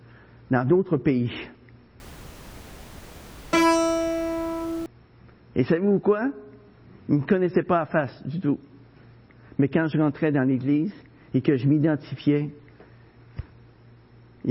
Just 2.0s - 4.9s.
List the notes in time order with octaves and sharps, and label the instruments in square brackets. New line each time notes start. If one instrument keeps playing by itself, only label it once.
[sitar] E4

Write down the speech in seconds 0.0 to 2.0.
dans d'autres pays.